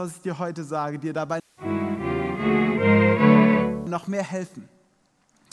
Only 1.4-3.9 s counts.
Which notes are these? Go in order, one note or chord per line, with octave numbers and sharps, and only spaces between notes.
G2 D#3 G#3 E4 F#4
E2 C#3 F#3 F4 G4
D#2 D3 F3 A3 F#4 G#4
G#2 F3 G#3 A#4 C5
D2 D3 F#3 A3 B4 C#5